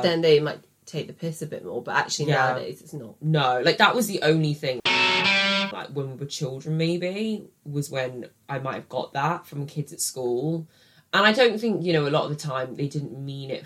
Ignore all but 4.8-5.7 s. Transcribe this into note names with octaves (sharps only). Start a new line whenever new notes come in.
F#3 A4
G3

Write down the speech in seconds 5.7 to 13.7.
Like when we were children, maybe was when I might have got that from kids at school, and I don't think you know a lot of the time they didn't mean it